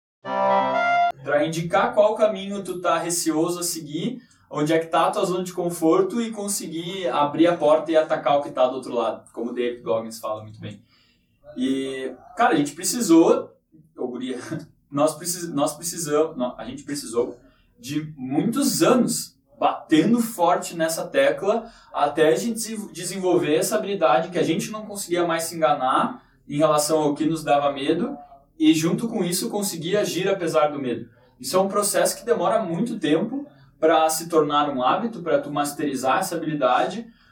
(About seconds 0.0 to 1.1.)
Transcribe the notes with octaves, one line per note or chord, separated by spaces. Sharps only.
C3 G3 C4 D5
E5
F5